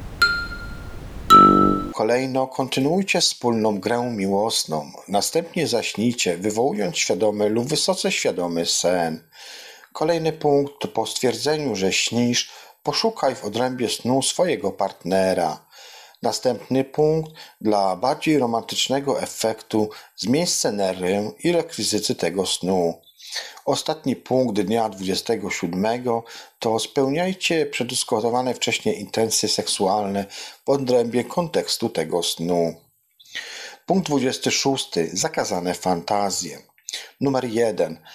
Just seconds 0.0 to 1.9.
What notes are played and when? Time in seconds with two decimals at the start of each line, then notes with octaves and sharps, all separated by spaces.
0.22 F6
1.30 G1 E6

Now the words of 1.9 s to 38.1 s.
Kolejno kontynuujcie wspólną grę miłosną. Następnie zaśnijcie, wywołując świadomy lub wysoce świadomy sen. Kolejny punkt po stwierdzeniu, że śnisz, poszukaj w odrębie snu swojego partnera. Następny punkt dla bardziej romantycznego efektu zmień scenerię i rekwizyty tego snu. Ostatni punkt dnia 27 to spełniajcie przedyskutowane wcześniej intencje seksualne w odrębie kontekstu tego snu. Punkt 26. Zakazane fantazje. Numer 1.